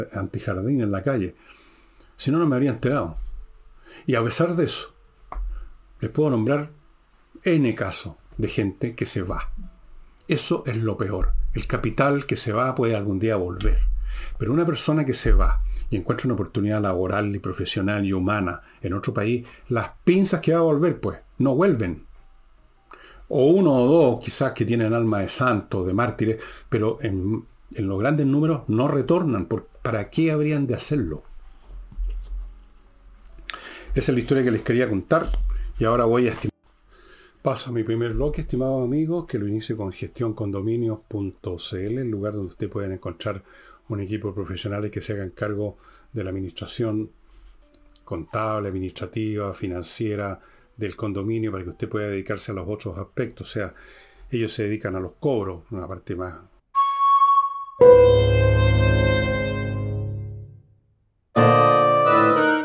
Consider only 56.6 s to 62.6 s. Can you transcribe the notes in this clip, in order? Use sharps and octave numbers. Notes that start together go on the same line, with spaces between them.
C#6
G#1 C#2 B4 C5
A#2 D3 C5 D5 D#5
A2 B4 D#5 E6
D#4 A#4 F#6